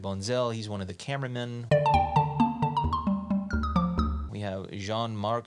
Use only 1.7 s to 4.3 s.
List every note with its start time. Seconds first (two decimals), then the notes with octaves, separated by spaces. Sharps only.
1.71 D3 D5
1.86 A5
1.94 D#2 G5
2.16 D3 A5
2.40 A#3 A5
2.62 D3 A5
2.77 A#5
2.84 D#2
2.93 C6
3.07 G3
3.30 G3
3.51 D2 F6
3.63 D#6
3.76 F3 D6
3.98 D2 D#6